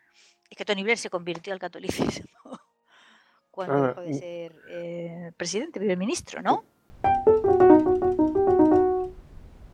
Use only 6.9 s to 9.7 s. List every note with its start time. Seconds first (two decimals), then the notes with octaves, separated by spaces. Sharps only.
7.04 G5
7.27 A4
7.44 G4
7.48 F#4
7.60 F#4
7.70 D#4
7.86 F#4
8.02 F#4
8.19 D#4
8.35 G4
8.47 F#4
8.59 D#4
8.71 F#4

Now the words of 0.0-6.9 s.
Es que Tony Blair se convirtió al catolicismo cuando ah, dejó de ser eh, presidente, primer ministro, ¿no?